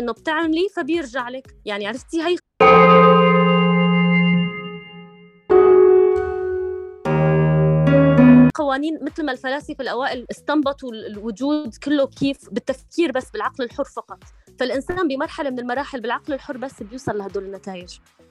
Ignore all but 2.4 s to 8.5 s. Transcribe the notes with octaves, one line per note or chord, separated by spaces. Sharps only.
F3 G#4 A4 C5 G5 D#6
F#4 G#4
D#2
C#4
B3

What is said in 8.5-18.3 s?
قوانين مثل ما الفلاسفة الأوائل استنبطوا الوجود كله كيف؟ بالتفكير بس بالعقل الحر فقط. فالإنسان بمرحلة من المراحل بالعقل الحر بس بيوصل لهدول النتائج.